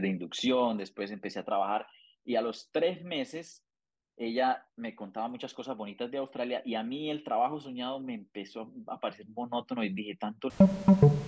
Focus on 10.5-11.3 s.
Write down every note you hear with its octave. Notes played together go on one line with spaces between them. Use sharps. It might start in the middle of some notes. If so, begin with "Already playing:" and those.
G3
G3
D3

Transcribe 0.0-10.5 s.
de inducción, después empecé a trabajar y a los tres meses ella me contaba muchas cosas bonitas de Australia y a mí el trabajo soñado me empezó a parecer monótono y dije, tanto